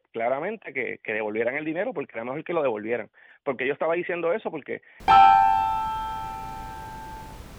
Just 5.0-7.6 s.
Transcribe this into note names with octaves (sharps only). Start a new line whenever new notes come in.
G5 A5 E6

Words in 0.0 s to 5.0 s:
claramente que, que devolvieran el dinero porque era mejor que lo devolvieran. Porque yo estaba diciendo eso porque